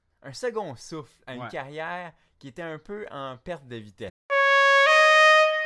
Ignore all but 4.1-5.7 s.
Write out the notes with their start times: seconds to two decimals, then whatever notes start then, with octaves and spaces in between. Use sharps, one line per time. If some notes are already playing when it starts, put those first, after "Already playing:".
4.32 C#5
4.87 D#5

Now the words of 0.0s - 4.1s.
un second souffle à une Ouais. carrière qui était un peu en perte de vitesse.